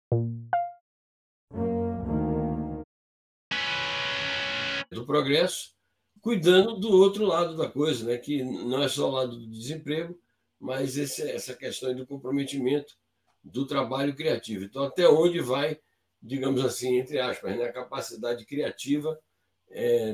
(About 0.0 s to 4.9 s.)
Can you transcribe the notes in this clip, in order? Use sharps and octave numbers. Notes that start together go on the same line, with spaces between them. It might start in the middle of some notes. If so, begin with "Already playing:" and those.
A#2
F5
F#2 A#3
D2 D#3 A#3
C#4 B4